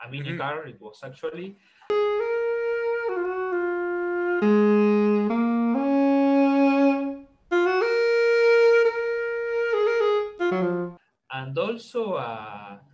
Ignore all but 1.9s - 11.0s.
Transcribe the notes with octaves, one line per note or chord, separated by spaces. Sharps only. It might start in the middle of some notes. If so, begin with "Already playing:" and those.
Already playing: G#4
A#4
F#4
F4
F#4
F4
G#3
A#3
C#4
F4
F#4
A#4
A#4
G#4
A#4
G#4
F4
F#3
F3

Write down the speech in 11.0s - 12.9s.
and also, uh,